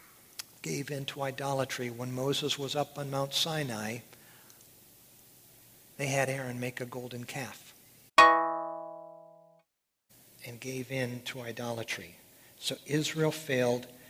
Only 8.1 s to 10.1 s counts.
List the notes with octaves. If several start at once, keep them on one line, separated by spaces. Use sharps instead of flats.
E3 D#5 C#6